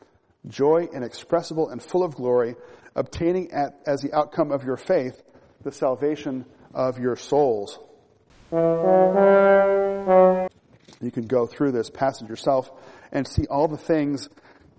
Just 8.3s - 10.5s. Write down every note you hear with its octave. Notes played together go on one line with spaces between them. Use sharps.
E3
F#3
G3
F#3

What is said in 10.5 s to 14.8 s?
You can go through this passage yourself and see all the things